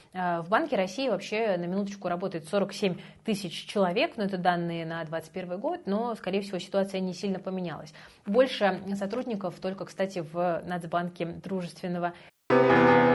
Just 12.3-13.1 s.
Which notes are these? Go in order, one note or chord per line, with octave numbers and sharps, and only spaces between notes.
C3 B3
B3
E2
B3
E2 B3